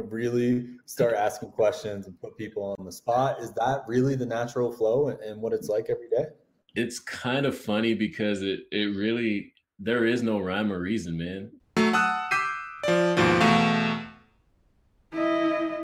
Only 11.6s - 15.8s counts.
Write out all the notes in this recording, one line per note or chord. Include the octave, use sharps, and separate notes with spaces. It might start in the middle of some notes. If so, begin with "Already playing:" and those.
F#3 A3
F#5 A5 D#6 E6 F#6
D6 E6 G6 B6 C7 D#7
F3 D5
D#2 G#2 B2 F3
E2 B2 A3 F5 C#6
E4 D#5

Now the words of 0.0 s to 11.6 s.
to really start asking questions and put people on the spot"? Is that really the natural flow and, and what it's like every day? It's kind of funny because it it really there is no rhyme or reason, man.